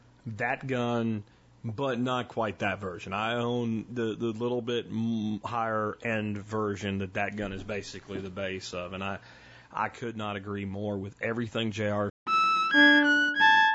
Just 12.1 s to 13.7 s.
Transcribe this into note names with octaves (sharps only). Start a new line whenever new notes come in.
E6
D4 G#6
F#6
A5 G#6